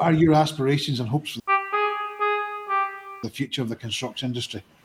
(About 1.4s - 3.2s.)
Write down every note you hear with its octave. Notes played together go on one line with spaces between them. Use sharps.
G4
G#4
G#4
G4